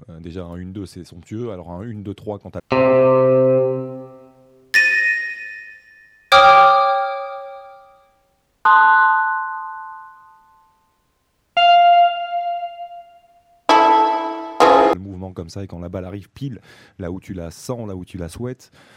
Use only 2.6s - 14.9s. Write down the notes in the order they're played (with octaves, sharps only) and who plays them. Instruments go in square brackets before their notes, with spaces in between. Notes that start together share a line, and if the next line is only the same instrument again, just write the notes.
[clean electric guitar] C3
[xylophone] A6 A#6 D#7
C#5 G5 D6 D#6 F6
[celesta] A5 C6 D#6 F#6
[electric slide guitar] F5
[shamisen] E4 A4
C#3 E3 F3